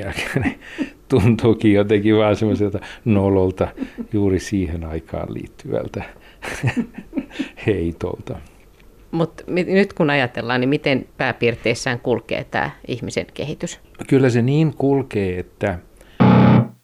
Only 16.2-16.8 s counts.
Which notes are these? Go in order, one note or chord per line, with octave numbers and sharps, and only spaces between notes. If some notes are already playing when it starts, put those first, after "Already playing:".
Already playing: B2 F#3 A3